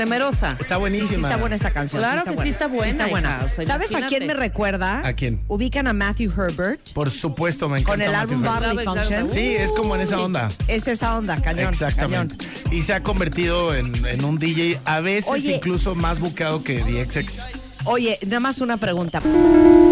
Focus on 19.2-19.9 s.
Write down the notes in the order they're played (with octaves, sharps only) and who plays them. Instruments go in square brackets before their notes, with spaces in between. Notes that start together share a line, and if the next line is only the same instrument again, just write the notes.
[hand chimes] D#4
F4
E4
D#4
F4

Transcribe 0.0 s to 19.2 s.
Temerosa. Está buenísima. sí está buena esta canción. Claro está que buena. sí está buena, está buena. hija, o sea, ¿Sabes a quién me recuerda? ¿A quién? Ubican a Matthew Herbert Por supuesto, me encanta. con el álbum. Bodily Function. Sí, es como en esa onda. Es esa onda, cañón. Exactamente. cañón. Y se ha convertido en, en un DJ a veces Oye. incluso más buqueado que DXX. Oye, nada más una pregunta.